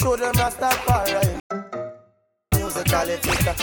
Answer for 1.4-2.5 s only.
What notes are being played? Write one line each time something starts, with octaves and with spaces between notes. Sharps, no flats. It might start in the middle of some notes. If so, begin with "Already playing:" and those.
G3 E5
A#2 D#5